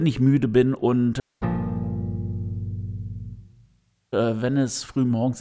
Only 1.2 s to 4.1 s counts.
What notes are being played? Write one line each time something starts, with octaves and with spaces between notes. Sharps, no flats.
G1 G2 A#2 F3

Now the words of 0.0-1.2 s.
ich müde bin und